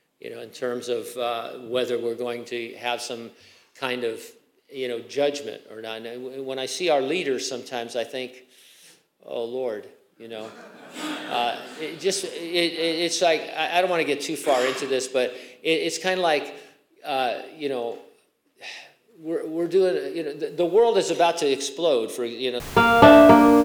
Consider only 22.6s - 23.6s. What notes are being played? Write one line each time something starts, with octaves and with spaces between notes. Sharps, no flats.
A#3 F5
D4 E5
A#3